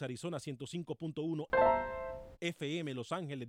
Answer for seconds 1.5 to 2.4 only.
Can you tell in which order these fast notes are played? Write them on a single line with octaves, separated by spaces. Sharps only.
C5 A5 E5 A#5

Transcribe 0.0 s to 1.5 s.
Arizona 105.1